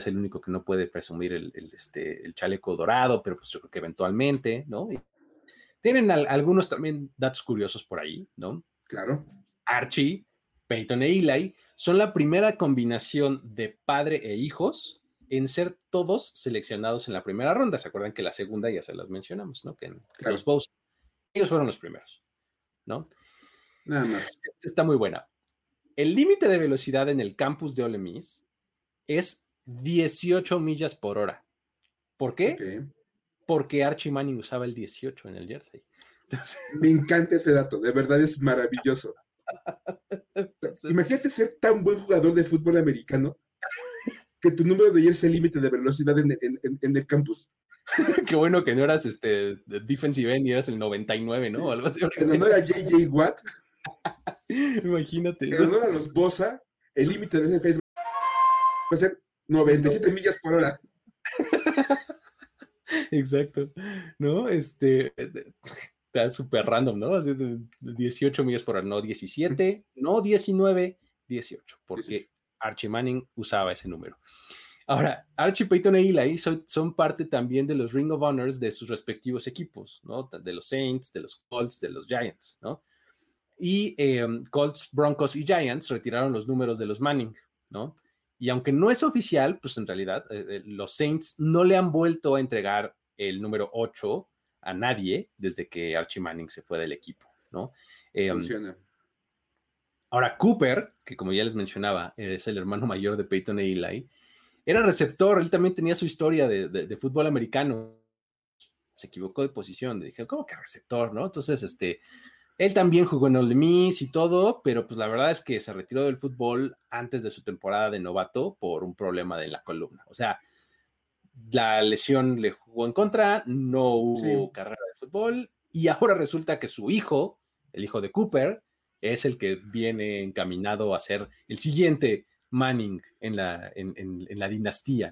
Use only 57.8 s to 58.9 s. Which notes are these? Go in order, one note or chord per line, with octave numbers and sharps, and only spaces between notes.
F5
A#5
C#6
C6